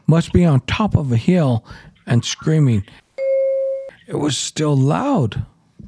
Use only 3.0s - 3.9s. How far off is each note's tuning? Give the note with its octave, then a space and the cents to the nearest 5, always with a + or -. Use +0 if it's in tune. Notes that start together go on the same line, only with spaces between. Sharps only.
C5 +45